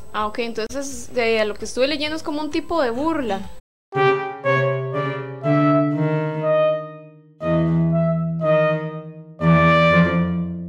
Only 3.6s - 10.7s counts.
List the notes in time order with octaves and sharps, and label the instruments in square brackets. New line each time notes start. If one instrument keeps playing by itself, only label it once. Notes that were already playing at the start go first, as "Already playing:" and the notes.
[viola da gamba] C#3 [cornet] G4
[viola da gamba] C3 [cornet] C#5
[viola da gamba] C#3 [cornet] D5
[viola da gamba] D3 [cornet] E5
[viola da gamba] D#3
[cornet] D#5
[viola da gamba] E2 E3 [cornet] D#5
[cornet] E5
[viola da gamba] D#3 [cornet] D#5
[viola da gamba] E2 E3 [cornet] D5
[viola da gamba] F2 F3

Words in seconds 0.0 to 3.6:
Ah, ok, entonces de lo que estuve leyendo es como un tipo de burla.